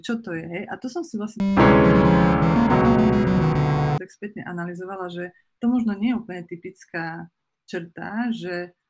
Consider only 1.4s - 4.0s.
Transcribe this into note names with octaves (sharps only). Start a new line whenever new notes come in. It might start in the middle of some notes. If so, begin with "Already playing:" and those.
Already playing: G3
D2 C3 E3 G#3 C#4
F3
F#3
F3
E3
A#3
C#2 B2 F#3 B3
A#3
A3
G#3
F#3
E3
D#3
D3